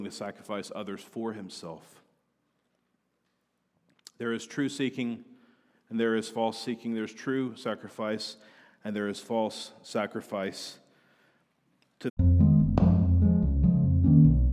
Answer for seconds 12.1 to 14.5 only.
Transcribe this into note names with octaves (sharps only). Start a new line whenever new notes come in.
F2
D#3 G#3 B3
F#1
F#2 F3 G#3
F2
F3 G#3
C#2
C#3 F3 G#3
F2
D#3 A#3 C#4
B1